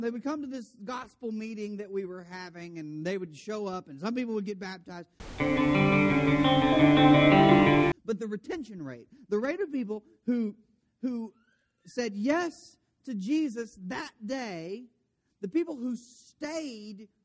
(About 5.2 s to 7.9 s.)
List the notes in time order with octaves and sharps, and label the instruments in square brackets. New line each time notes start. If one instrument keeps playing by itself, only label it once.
[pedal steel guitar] D3 [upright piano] C4
[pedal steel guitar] D3
G3
D3
[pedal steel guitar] D3 [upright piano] C#4
[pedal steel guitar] D3
C4
D3
[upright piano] D#4
[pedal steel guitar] D3 [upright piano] D4
[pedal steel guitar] C4 [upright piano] D4
[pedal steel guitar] D3 [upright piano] D#4
[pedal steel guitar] G3 [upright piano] E4
[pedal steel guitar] D3 [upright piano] F4
[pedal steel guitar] D3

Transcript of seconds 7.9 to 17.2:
But the retention rate, the rate of people who who said yes to Jesus that day, the people who stayed